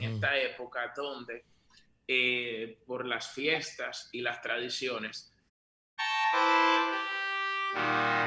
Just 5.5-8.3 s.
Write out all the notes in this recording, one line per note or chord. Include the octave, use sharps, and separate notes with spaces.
G5 A5 A#5 C#6
E4 B4 C5 A5 D6
G4
A#2 D#3 G3 F#4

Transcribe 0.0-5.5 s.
esta época donde eh, por las fiestas y las tradiciones,